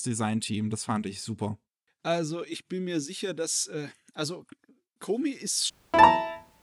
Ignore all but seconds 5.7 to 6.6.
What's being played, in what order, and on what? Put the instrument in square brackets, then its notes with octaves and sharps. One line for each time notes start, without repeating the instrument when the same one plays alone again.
[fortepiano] E4
A5
A#5